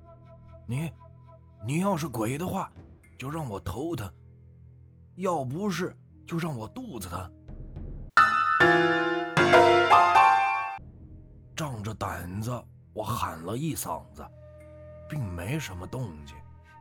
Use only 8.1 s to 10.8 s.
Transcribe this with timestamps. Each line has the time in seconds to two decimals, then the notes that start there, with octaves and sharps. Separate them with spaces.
8.17 D#6 E6 F#6 A6
8.60 E3 F4 A6
9.37 G1 F4
9.53 F4 A#4 B4 E5 F5
9.90 F5 G#5 A5 C6 D6 D#6
10.15 G5 A5 C6 C#6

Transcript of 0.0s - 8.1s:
你，你要是鬼的话，就让我头疼；要不是，就让我肚子疼。